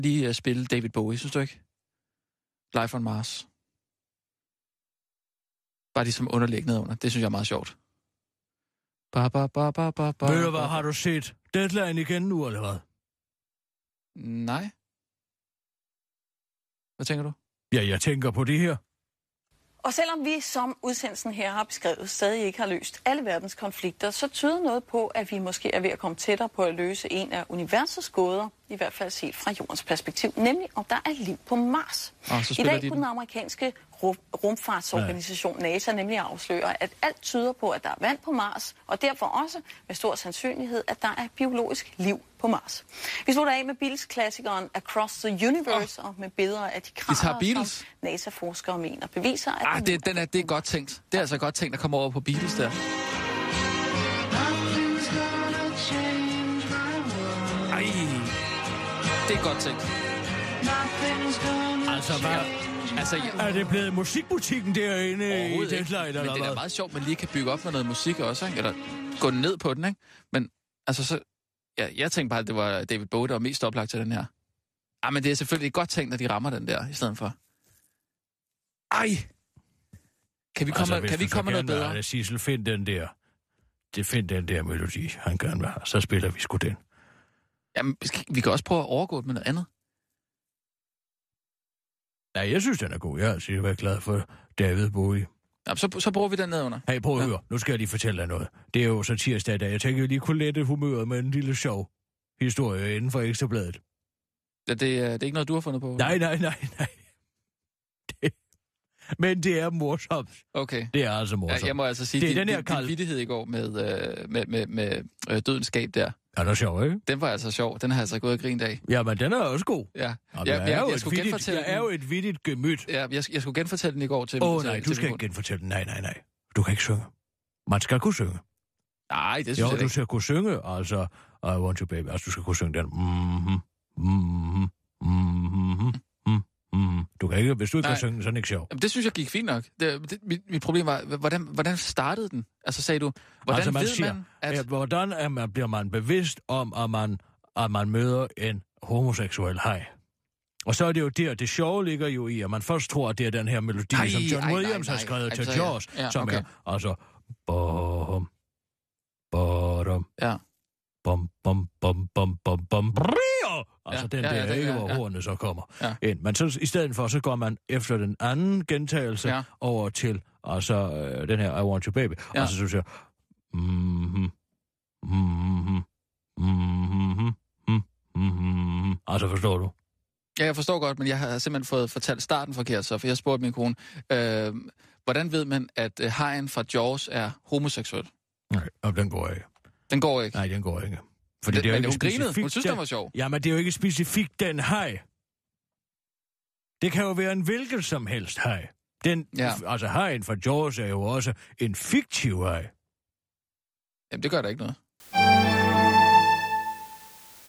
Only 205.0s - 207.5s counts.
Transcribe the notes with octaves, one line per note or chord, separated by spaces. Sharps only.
G2 E3 A3 G5
A5
A5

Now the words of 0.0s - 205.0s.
lige øh, spille David Bowie, synes du ikke? Life on Mars. Bare de som underliggende under. Det synes jeg er meget sjovt. Ba, ba, ba, ba, ba, ba, Ved du hvad, har du set Deadline igen nu, eller hvad? Nej. Hvad tænker du? Ja, jeg tænker på det her. Og selvom vi, som udsendelsen her har beskrevet, stadig ikke har løst alle verdens konflikter, så tyder noget på, at vi måske er ved at komme tættere på at løse en af universets gåder, i hvert fald set fra jordens perspektiv, nemlig om der er liv på Mars. Så I dag de kunne den. den amerikanske rum- rumfartsorganisation NASA nemlig afsløre, at alt tyder på, at der er vand på Mars, og derfor også med stor sandsynlighed, at der er biologisk liv på Mars. Vi slutter af med Beatles-klassikeren Across the Universe, og med billeder af de krater, som NASA-forskere mener beviser, at Ah, det, den er, det er godt tænkt. Det er altså godt tænkt at komme over på Beatles der. Ej, det er godt tænkt. Altså, hvad? Altså, jeg, Er det blevet musikbutikken derinde i. Deadline, eller Men det er da meget sjovt, man lige kan bygge op med noget musik også, ikke? Eller gå ned på den, ikke? Men altså så... Ja, jeg tænkte bare, at det var David Bowie, der var mest oplagt til den her. Ah, men det er selvfølgelig godt tænkt, at de rammer den der, i stedet for. Ej! Kan vi komme, altså, kan vi komme noget bedre? have Sissel, find den der. Det find den der melodi, han gerne vil have. Så spiller vi sgu den. Jamen, vi kan også prøve at overgå det med noget andet. Nej, jeg synes, den er god. Jeg har altid været glad for David Bowie. Jamen, så, så bruger vi den ned under. Hey, prøv at Ja. høre. Nu skal jeg lige fortælle dig noget. Det er jo så tirsdag i dag. Jeg tænker, jeg lige kunne lette humøret med en lille sjov historie inden for Ekstrabladet. Ja, det, er- det er ikke noget, du har fundet på? Nej, nej, nej, nej. Det... Men det er morsomt. Okay. Det er altså Ja, morsomt. jeg må altså sige, Det er din, den her, Karl. vittighed i går med, øh, med, med, med øh, dødens skab der, Er der sjov, ikke? den var altså sjov. Den har jeg altså gået og grint af. Jamen, den er også god. Ja, Jamen, ja jeg, jeg, er jo jeg, et skulle vittigt, genfortælle jeg er jo et vittigt gemyt. Ja, jeg, jeg skulle genfortælle den i går til... Åh oh, nej, til du skal ikke genfortælle den. Nej, nej, nej. Du kan ikke synge. Man skal kunne synge. Nej, det synes Jo, jeg du ikke. skal kunne synge, altså, I want you baby. Altså, du skal kunne synge den. Mm-hmm, mm-hmm, mm-hmm, mm-hmm. Du kan ikke, hvis du ikke Nej. kan synge så er den ikke sjov. Jamen, det synes jeg gik fint nok. Det, det, mit, mit problem var, hvordan, hvordan startede den? Altså sagde du, hvordan altså, man ved siger, man, at... ja, hvordan er man, bliver man bevidst om, at man, at man møder en homoseksuel hej? Og så er det jo der, det sjove ligger jo i, at man først tror, at det er den her melodi, Ej, som John ej, Williams nej, har skrevet nej. til Altså, ja. George, Ja, som okay. er, altså, bom, bom, Ja. bom, bom, bom, bom, bom, bom, brio! Altså Ja, den ja, der, ja, det- ikke, ja, hvor ja. hornet så kommer Ja. ind. Men så i stedet for, så går man efter den anden gentagelse Ja. over til, altså øh, den her I Want You Baby. Ja. Og så synes jeg, mhm, mhm, mhm, mhm, mhm. Altså forstår du? Ja, jeg forstår godt, men jeg har simpelthen fået fortalt starten forkert, så for jeg spurgte min kone, øh, hvordan ved man, at øh, hajen fra Jaws er homoseksuel? Nej, den går ikke. Den går ikke. Nej, den går ikke. Det, er jo ikke hun grinede. Hun synes, den- den var sjov. Jamen, det er jo ikke specifikt den hej. Det kan jo være en hvilken som helst hej. Den, Ja. Altså, hajen fra Jaws er jo også en fiktiv haj. Jamen, det gør der ikke noget.